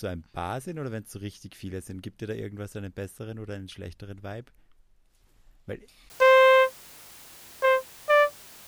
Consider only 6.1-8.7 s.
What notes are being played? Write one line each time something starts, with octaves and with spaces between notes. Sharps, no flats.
C5
C5
D5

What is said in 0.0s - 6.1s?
so ein paar sind oder wenn es so richtig viele sind? Gibt dir da irgendwas einen besseren oder einen schlechteren Vibe? Weil,